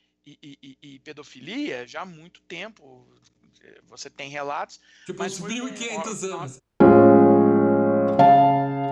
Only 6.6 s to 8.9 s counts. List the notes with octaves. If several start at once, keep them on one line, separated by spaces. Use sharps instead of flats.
A2 F3 G#3 C#4
C#3 F5 A5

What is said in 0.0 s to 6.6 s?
e, e- e- pedofilia, já há muito tempo, eh, você tem relatos. Tipo, uns foi um- 1.500 ó, anos.